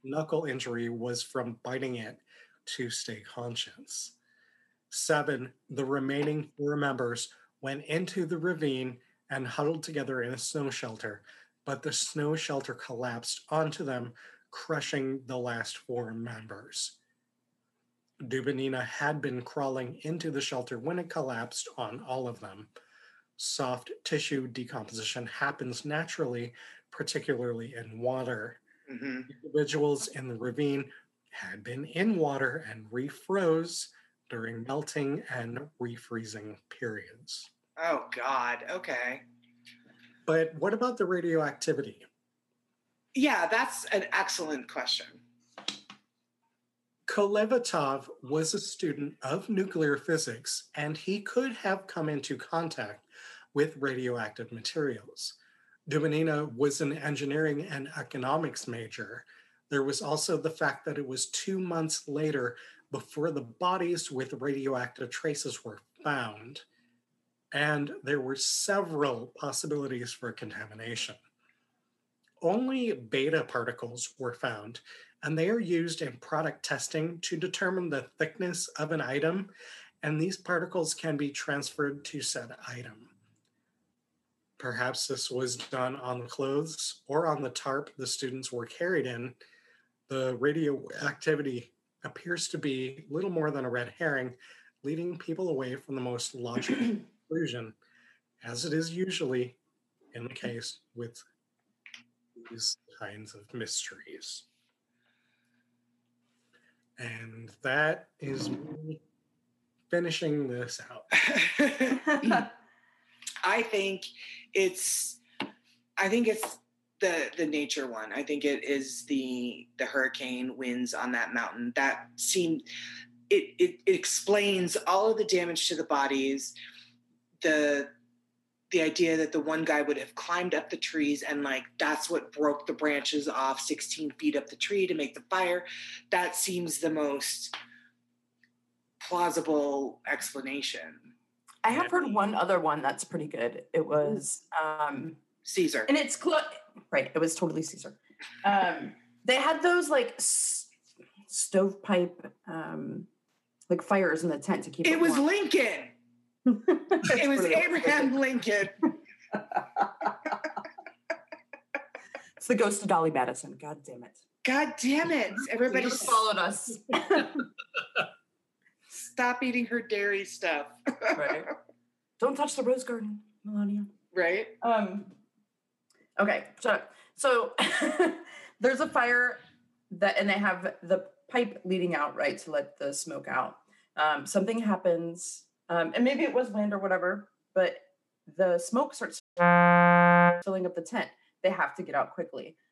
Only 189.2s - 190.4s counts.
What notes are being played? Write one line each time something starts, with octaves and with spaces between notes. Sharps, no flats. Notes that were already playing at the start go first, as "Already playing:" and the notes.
F3